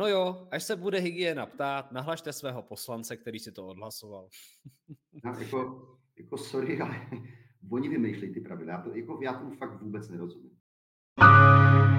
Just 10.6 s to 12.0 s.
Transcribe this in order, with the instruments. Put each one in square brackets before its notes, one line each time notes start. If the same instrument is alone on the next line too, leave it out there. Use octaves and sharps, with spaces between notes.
[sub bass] G#2 [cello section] C#3 [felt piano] D6 D#6 F#6